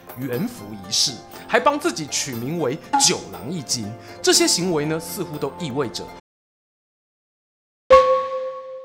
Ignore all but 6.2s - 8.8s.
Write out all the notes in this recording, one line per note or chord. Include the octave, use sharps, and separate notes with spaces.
C5 C#6